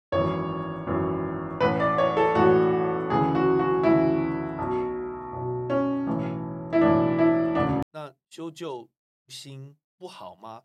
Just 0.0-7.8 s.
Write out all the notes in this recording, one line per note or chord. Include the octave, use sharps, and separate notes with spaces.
G#1 F#2 E3 C#5
G#1 F#2 E3
A1 A2 E3 B4
D5
C#5
A4
A1 A2 E3 F#4
D2 C#3 E3 G#4
F#4
F#4
D2 C#3 E3 E4
B1 B2
B1 B2
C#4
B1 A2 E3
E4
B1 A2 E3 D4
E4
E1 D2 C#3 D4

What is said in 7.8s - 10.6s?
那修旧新不好吗？